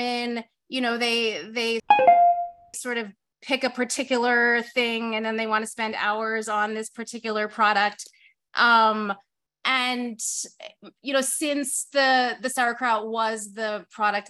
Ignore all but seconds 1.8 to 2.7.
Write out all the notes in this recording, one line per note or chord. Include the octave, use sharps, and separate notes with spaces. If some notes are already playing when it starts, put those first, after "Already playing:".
G#5
C5
F5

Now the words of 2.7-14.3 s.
sort of pick a particular thing and then they want to spend hours on this particular product. Um, and you know since the the sauerkraut was the product